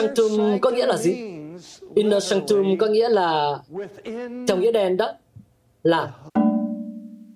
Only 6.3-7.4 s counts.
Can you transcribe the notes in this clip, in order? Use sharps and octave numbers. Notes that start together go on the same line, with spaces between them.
G3 A3 A#3 D4 D5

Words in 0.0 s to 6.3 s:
Sanctum có nghĩa là gì? Inner Sanctum có nghĩa là trong nghĩa đen đó là